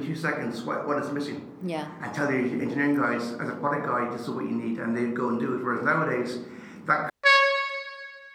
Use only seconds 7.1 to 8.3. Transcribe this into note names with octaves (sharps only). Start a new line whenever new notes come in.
C#5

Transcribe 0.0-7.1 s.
two seconds what, what is missing. Yeah. And tell the engineering guys, as a product guy, this is what you need, and they'd go and do it. Whereas nowadays, that